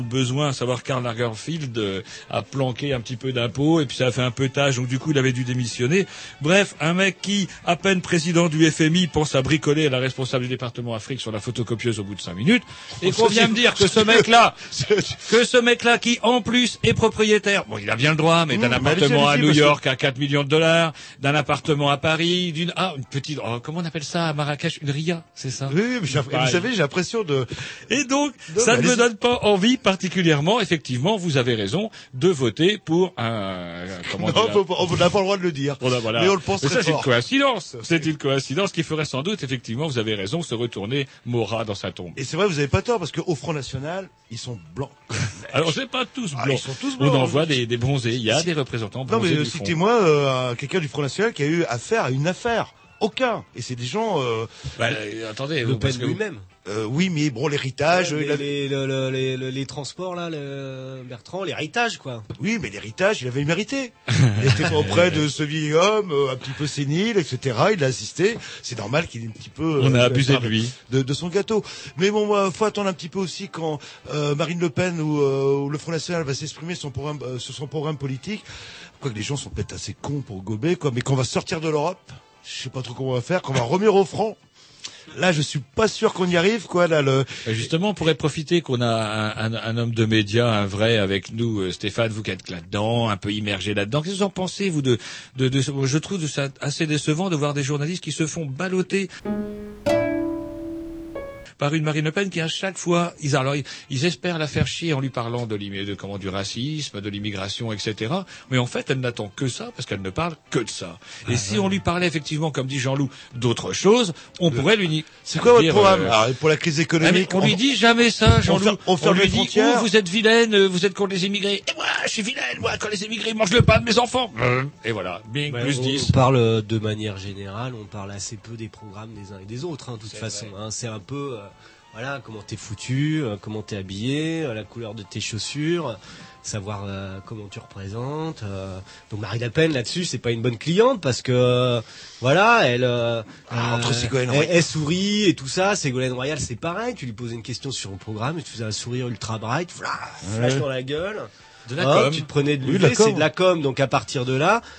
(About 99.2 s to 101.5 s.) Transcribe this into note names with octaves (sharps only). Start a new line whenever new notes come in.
G#3
A2 D4 E4
C#5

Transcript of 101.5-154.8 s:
par une Marine Le Pen qui, à chaque fois, ils, alors, ils, ils espèrent la faire chier en lui parlant de, de, comment, du racisme, de l'immigration, etc. Mais en fait, elle n'attend que ça, parce qu'elle ne parle que de ça. Et si on lui parlait, effectivement, comme dit Jean-Loup, d'autres choses, on pourrait lui. C'est quoi votre programme euh, Alors, pour la crise ah, mais on lui dit jamais ça, Jean-Loup. on ferme lui dit, oh, vous êtes vilaine, euh, vous êtes contre les immigrés. Et moi, je suis vilaine, moi, quand les immigrés mangent le pain de mes enfants. Et voilà, bing, Ouais, plus on, 10. on parle euh, de manière générale, on parle assez peu des programmes des uns et des autres, hein, de toute façon. hein. c'est un peu, euh, voilà, comment t'es foutu, euh, comment t'es habillé, euh, la couleur de tes chaussures, savoir euh, comment tu représentes. euh. Donc Marie Le Pen là-dessus, c'est pas une bonne cliente parce que, euh, voilà, elle, euh, Ah, entre Ségolène elle, sourit et tout ça. Ségolène Royal, c'est pareil. Tu lui posais une question sur un programme, et tu faisais un sourire ultra bright, flash, flash Ouais. dans la gueule. De la Hop, com. Tu te prenais de l'UV, c'est de la com. Donc à partir de là,